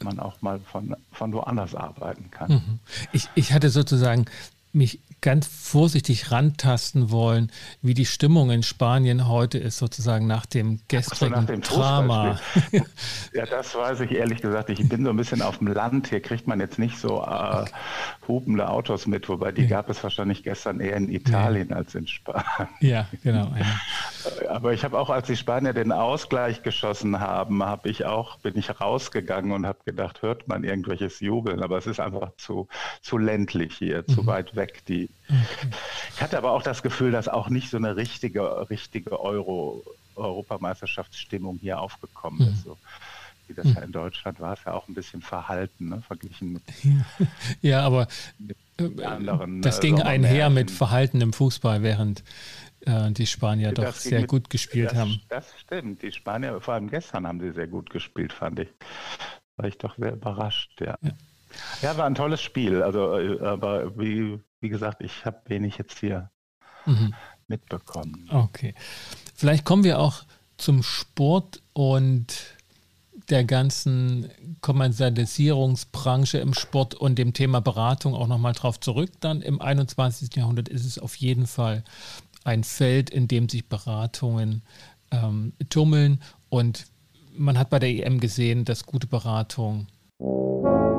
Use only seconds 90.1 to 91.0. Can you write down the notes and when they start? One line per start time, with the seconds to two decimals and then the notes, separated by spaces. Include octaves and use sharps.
90.21 C2
90.62 A1 F2 C#4